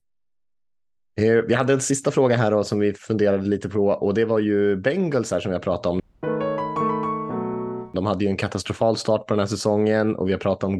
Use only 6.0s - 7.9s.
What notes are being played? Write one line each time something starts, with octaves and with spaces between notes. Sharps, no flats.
D#3 A3 B4
C#5
B5
D#3 A3 C#6
B5
C#6
B2 F#3 A3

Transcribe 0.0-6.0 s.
Eh, vi hade en sista fråga här då, som vi funderade lite på och det var ju Bengals här som vi har pratat om.